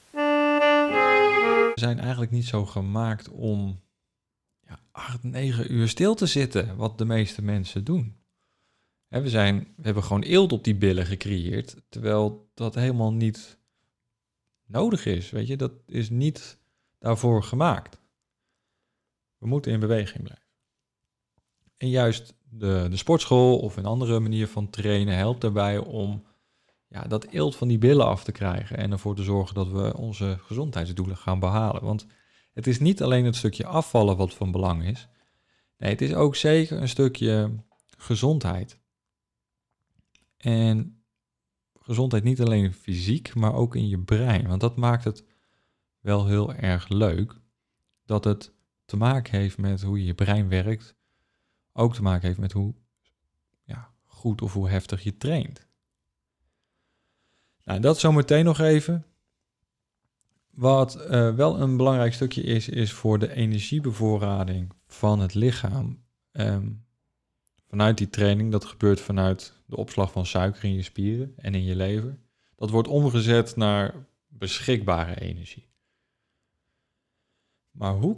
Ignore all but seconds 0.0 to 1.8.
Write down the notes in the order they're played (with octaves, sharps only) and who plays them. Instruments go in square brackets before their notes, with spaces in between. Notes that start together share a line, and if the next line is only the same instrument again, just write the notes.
[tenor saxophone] D4
D4
[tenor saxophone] C4 [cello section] G#4
[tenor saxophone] A#3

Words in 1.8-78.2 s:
zijn eigenlijk niet zo gemaakt om ja, 8, 9 uur stil te zitten. Wat de meeste mensen doen. we, zijn, we hebben gewoon eelt op die billen gecreëerd. Terwijl dat helemaal niet nodig is. Weet je, dat is niet daarvoor gemaakt. We moeten in beweging blijven. En juist de, de sportschool of een andere manier van trainen helpt daarbij om ja, dat eelt van die billen af te krijgen en ervoor te zorgen dat we onze gezondheidsdoelen gaan behalen. Want het is niet alleen het stukje afvallen wat van belang is. Nee, het is ook zeker een stukje gezondheid. En gezondheid niet alleen fysiek, maar ook in je brein. Want dat maakt het wel heel erg leuk. Dat het te maken heeft met hoe je brein werkt. Ook te maken heeft met hoe ja, goed of hoe heftig je traint. Nou, dat zometeen nog even. Wat uh, wel een belangrijk stukje is, is voor de energiebevoorrading van het lichaam. Um, vanuit die training, dat gebeurt vanuit de opslag van suiker in je spieren en in je lever. Dat wordt omgezet naar beschikbare energie. Maar hoe